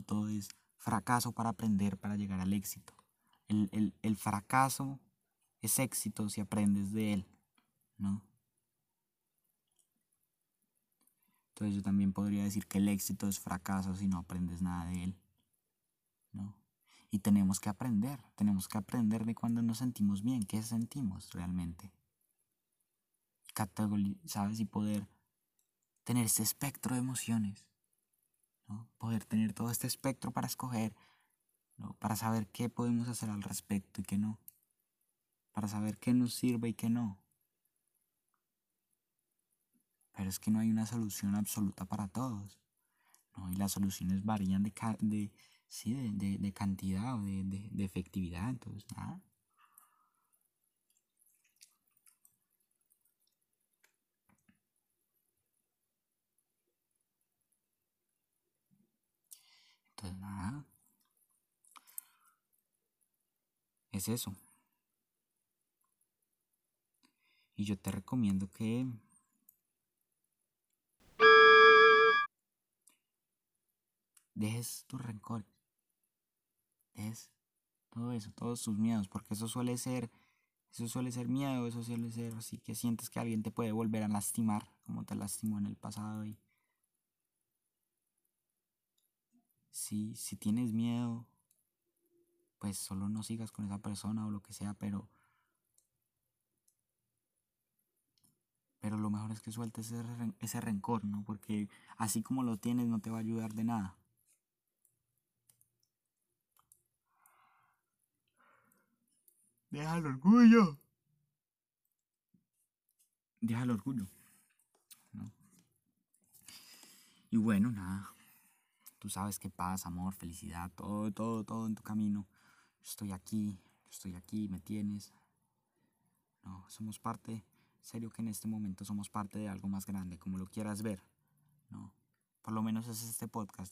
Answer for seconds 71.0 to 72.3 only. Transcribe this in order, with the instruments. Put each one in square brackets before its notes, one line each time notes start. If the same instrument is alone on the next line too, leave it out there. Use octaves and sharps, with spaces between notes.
[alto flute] A4 [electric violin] D6 G#6